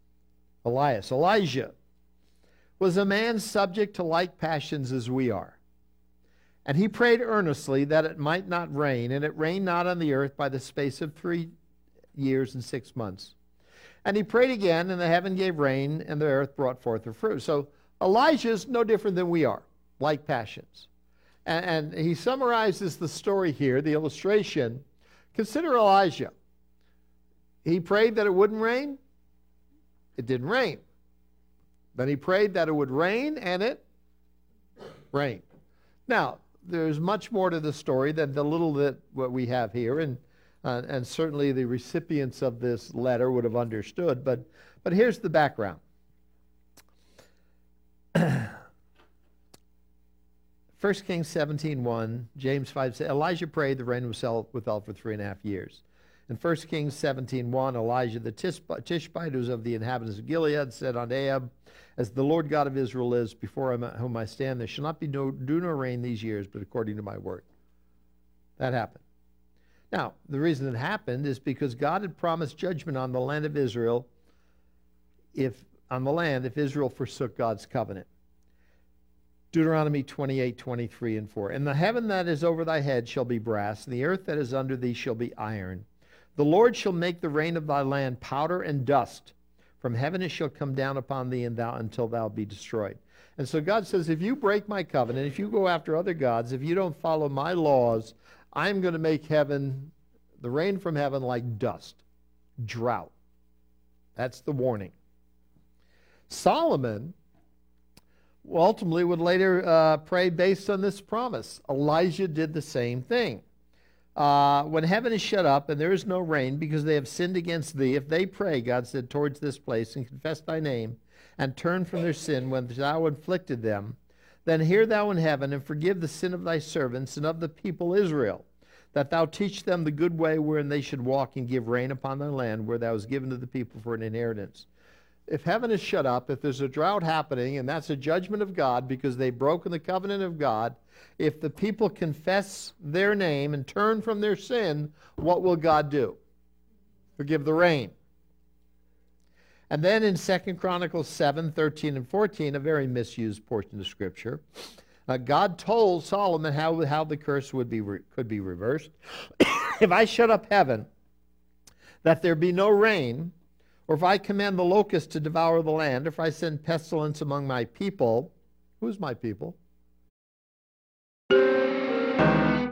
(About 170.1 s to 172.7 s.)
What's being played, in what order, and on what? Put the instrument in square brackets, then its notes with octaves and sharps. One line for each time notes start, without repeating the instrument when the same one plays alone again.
[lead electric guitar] C4 C#4 [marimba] G4 [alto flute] C5
[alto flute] A#4
[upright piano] C#2 D#3 E3 [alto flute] D#4
[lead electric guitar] B3